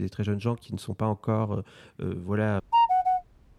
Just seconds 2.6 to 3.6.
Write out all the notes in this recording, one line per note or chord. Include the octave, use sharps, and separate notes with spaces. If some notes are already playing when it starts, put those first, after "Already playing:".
A#5
F#5
F#5